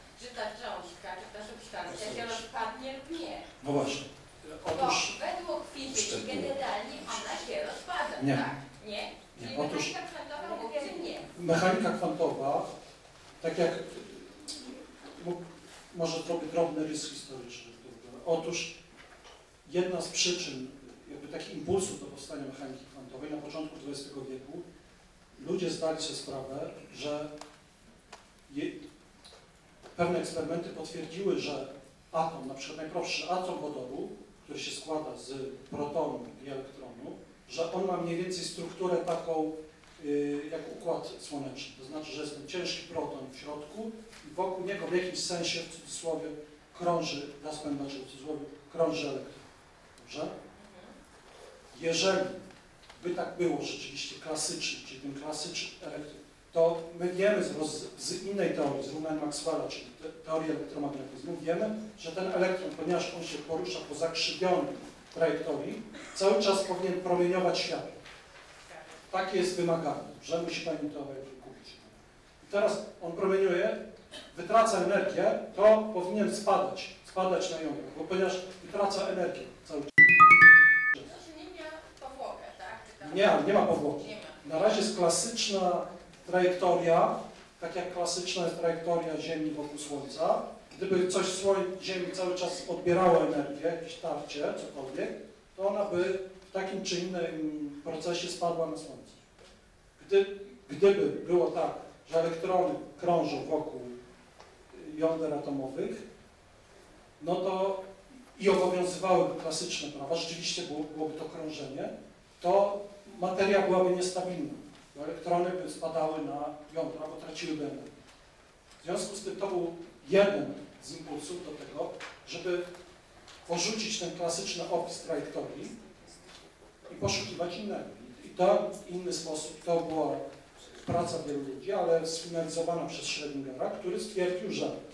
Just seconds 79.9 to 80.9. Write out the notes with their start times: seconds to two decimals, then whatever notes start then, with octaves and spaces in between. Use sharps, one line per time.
79.98 B6
80.09 D#7
80.20 D#6
80.31 C#7
80.42 A6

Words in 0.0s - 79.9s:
że ta cząstka, czy ta substancja się rozpadnie lub nie? No właśnie. Bo Otóż według fizyki Szczegóły. generalnie ona się rozpada, Nie. tak? Nie? Czyli Nie. Otóż- mechanika kwantowa mówi, że nie. mechanika kwantowa, tak jak mo- może zrobię drobny rys historyczny. Otóż jedna z przyczyn jakby takich impulsów do powstania mechaniki kwantowej na początku XX wieku ludzie zdali sobie sprawę, że pewne eksperymenty potwierdziły, że atom, na przykład najprostszy atom wodoru, który się składa z protonu i elektronu, że on ma mniej więcej strukturę taką y, jak układ słoneczny. To znaczy, że jest ten ciężki proton w środku i wokół niego w jakimś sensie, w cudzysłowie, krąży, raz znaczy w cudzysłowie, krąży elektron. Dobrze? Jeżeli by tak było rzeczywiście klasycznie, czyli ten klasyczny elektron, to my wiemy z, z innej teorii, z równania Maxwella, czyli te, teorii elektromagnetyzmu, wiemy, że ten elektron, ponieważ on się porusza po zakrzywionej trajektorii, cały czas powinien promieniować światło. Takie jest wymaganie, że musi Pani to kupić. I teraz on promieniuje, wytraca energię, to powinien spadać, spadać na jądro, bo ponieważ wytraca energię cały czas.